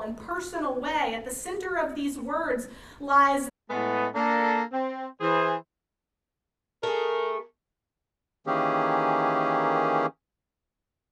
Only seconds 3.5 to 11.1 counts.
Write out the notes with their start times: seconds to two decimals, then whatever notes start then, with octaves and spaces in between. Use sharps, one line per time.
3.70 A2 G#3 A3 B3
4.14 A#3 D4 A4
4.72 C4
5.21 E3 G#4 C5
6.83 A3 G#4 A#4
8.47 D#3 E3 A#3 C#4 G4 G#4